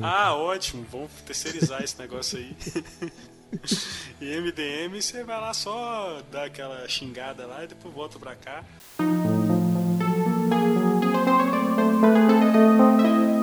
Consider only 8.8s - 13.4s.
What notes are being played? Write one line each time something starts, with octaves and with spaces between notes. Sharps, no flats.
F3 D#4
A2
F3
F3
F#3 A4
A#3
A#3 G#4
F#3
C4 G#4
C5
C4 C5
C#5
A3 D5
A3 C5
A3 B4
G#4
C4 A4
D#5
A3 D#5
C4
E5
E4 D#5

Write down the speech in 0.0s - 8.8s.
Ah, ótimo, vamos terceirizar esse negócio aí. e MDM, você vai lá só dar aquela xingada lá e depois volta pra cá.